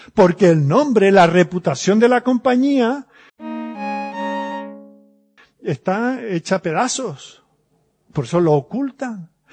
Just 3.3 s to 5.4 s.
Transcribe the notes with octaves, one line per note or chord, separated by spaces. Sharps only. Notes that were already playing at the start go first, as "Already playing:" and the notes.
A#3 D#4
G#3 C#4 G#5
G#3 C#4 A#5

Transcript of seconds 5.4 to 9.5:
está hecha a pedazos. Por eso lo ocultan.